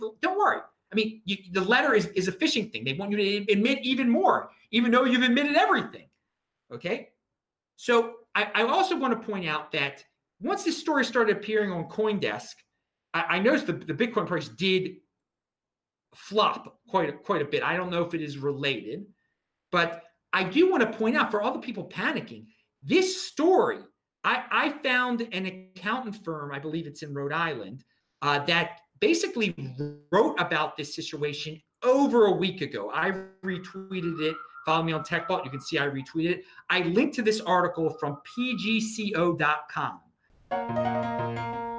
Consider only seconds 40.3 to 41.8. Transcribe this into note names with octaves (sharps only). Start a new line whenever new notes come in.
A#3 C#5 F#5
A#2
D#5
A#3 F#5
D#5
A#3
A#2
A#3
A#3